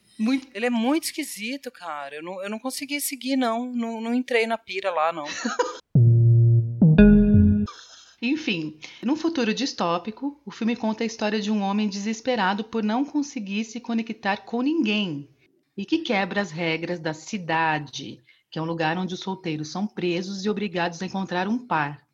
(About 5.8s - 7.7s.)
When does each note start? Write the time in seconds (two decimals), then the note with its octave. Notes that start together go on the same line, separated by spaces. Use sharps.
5.95 A#2
6.82 D#3
6.98 F1 G#3
7.34 F2